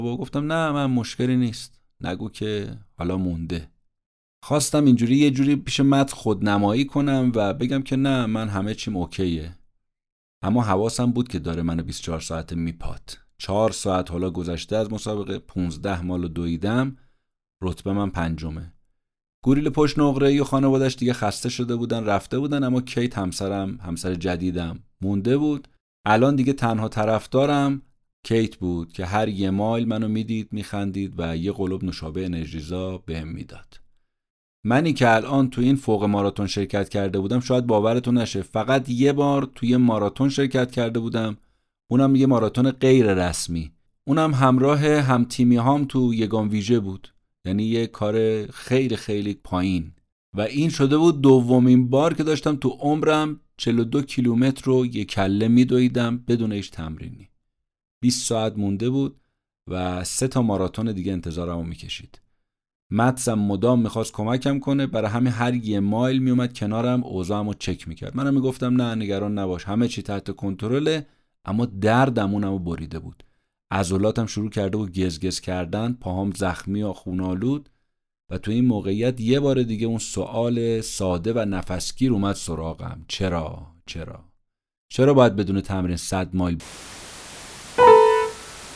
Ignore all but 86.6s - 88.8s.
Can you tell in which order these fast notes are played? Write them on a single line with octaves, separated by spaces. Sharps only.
B4 A#5 A4